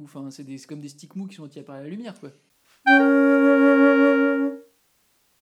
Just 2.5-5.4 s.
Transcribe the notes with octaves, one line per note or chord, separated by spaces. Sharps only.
C#4 G5
A#4